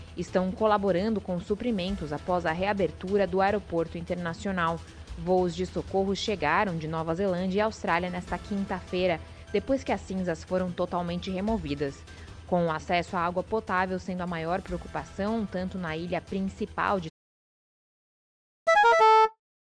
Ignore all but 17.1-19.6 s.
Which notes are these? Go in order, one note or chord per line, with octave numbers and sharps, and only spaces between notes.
E5
G#5
A#4
E5
A4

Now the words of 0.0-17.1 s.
estão colaborando com suprimentos após a reabertura do aeroporto internacional. Voos de socorro chegaram de Nova Zelândia e Austrália nesta quinta-feira, depois que as cinzas foram totalmente removidas. Com o acesso à água potável sendo a maior preocupação, tanto na ilha principal de